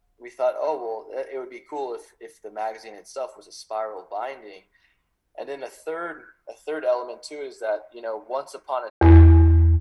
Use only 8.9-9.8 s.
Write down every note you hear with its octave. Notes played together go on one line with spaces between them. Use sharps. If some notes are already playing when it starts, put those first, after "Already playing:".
E2